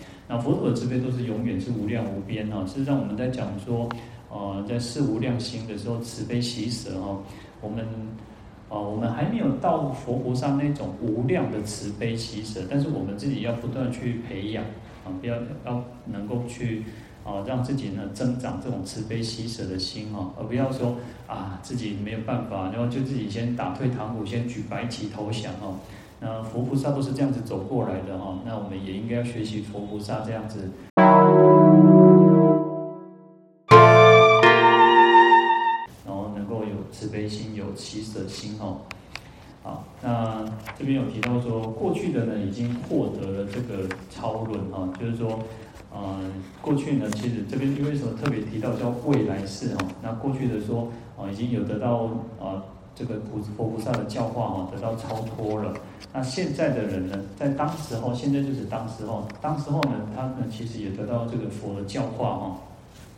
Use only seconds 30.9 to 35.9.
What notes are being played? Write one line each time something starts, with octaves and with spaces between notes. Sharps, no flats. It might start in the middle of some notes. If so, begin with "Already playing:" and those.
D#3 F#3 E4
A#2 F3 A3 F4 A4 D6
A#3 F4 G4 A#5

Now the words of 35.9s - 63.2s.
然后能够有慈悲心，有喜舍心哦。好，那这边有提到说，过去的呢已经获得了这个超轮哈，就是说，呃，过去呢，其实这边因为什么特别提到叫未来世哦，那过去的说啊，已经有得到啊这个菩佛菩萨的教化哦，得到超脱了。那现在的人呢，在当时候，现在就是当时候，当时候呢，他呢其实也得到这个佛的教化哈。